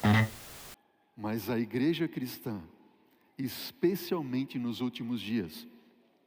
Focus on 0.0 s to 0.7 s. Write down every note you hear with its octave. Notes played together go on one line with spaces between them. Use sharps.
G#2
A2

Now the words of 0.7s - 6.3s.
mas à igreja cristã, especialmente nos últimos dias.